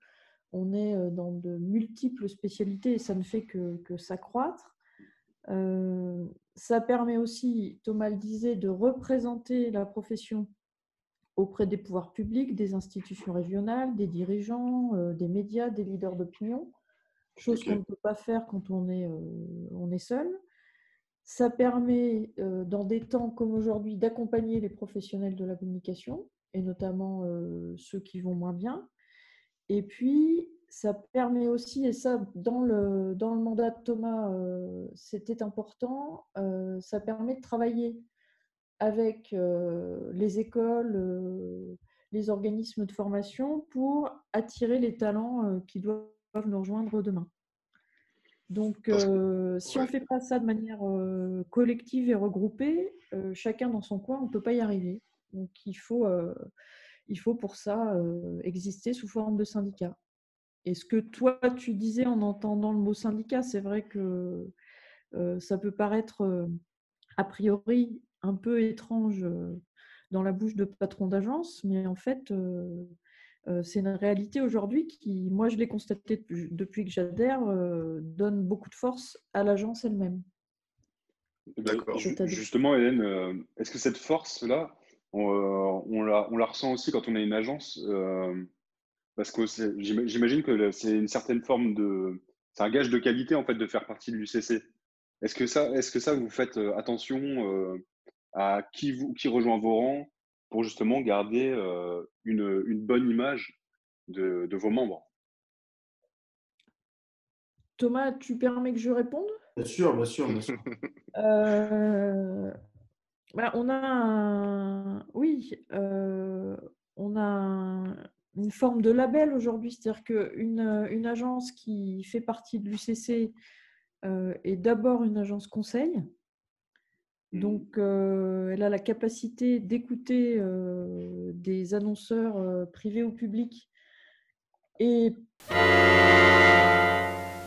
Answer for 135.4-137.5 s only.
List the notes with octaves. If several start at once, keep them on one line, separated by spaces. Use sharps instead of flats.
F#2 F3 A4 B4 D#5 F5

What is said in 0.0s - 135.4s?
on est dans de multiples spécialités et ça ne fait que, que s'accroître. ça permet aussi, Thomas le disait, de représenter la profession auprès des pouvoirs publics, des institutions régionales, des dirigeants, euh, des médias, des leaders d'opinion, chose qu'on ne peut pas faire quand on est, euh, on est seul. Ça permet, euh, dans des temps comme aujourd'hui, d'accompagner les professionnels de la communication, et notamment ceux qui vont moins bien. Et puis, ça permet aussi, et ça, dans le, mandat de Thomas, c'était important, ça permet de travailler avec euh, les écoles, euh, les organismes de formation pour attirer les talents euh, qui doivent nous rejoindre demain. Donc, si on ne fait pas ça de manière collective et regroupée, chacun dans son coin, on ne peut pas y arriver. Donc, il faut, il faut pour ça exister sous forme de syndicat. Et ce que toi, tu disais en entendant le mot syndicat, c'est vrai que ça peut paraître a priori un peu étrange dans la bouche de patron d'agence, mais en fait, c'est une réalité aujourd'hui qui, moi je l'ai constaté depuis que j'adhère, donne beaucoup de force à l'agence elle-même. D'accord. Justement, Hélène, est-ce que cette force-là, on, la, on, la, ressent aussi quand on a une agence Parce que j'imagine que c'est une certaine forme de. C'est un gage de qualité en fait de faire partie de l'UCC. Est-ce que ça, est-ce que ça vous faites attention à qui, vous, qui rejoint vos rangs pour justement garder euh, une, une, bonne image de, de, vos membres. Thomas, tu permets que je réponde? Bien sûr, bien sûr, bien sûr. euh, bah, on a un, oui, euh, on a une forme de label aujourd'hui, c'est-à-dire qu'une une agence qui fait partie de l'UCC euh, est d'abord une agence conseil. Donc, euh, elle a la capacité d'écouter euh, des annonceurs euh, privés ou publics et